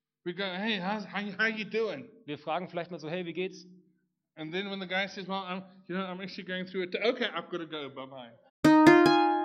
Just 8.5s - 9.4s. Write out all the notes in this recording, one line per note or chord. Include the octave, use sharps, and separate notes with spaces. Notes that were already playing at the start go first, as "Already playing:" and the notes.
D#4
F4
G#5